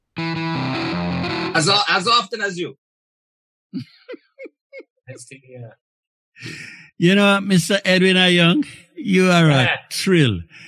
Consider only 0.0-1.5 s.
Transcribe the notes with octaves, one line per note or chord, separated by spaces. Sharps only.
E3
E3
C3
F2 E4 F#4
F2
C3
F4
F3 E4 F#4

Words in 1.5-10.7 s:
as as often as you. Let's yeah. You know, Mr. Edwin Ayoung, you are a thrill.